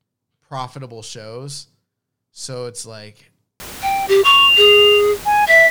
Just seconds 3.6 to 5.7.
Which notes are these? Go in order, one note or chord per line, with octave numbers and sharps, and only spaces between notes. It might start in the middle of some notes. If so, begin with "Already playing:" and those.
G5
G4
C#6 F7
G#4
G#5
E5 B6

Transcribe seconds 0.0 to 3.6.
profitable shows. So it's like,